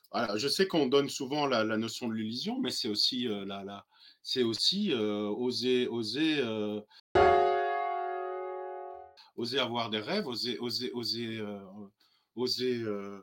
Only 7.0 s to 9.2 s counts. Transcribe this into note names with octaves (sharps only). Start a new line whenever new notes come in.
F#4 G#4 C#5 F5